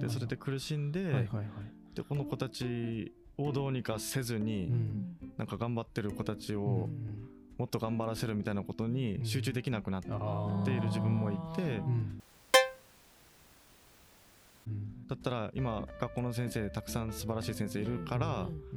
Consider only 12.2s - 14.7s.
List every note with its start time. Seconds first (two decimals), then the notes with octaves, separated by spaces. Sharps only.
12.54 C5 G5 A6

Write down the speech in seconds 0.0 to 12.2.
でそれで苦しんで,、はいはいはい。でこの子たちをどうにかせずに、うん。なんか頑張ってる子たちうをん。もっと頑張らせるみたいなことに集中できなくなっている自分もいて